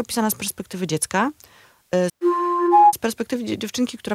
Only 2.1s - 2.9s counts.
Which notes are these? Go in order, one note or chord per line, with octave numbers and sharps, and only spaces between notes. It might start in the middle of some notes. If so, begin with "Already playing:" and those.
F4
G#5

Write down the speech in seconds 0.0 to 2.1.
pisana z perspektywy dziecka, e,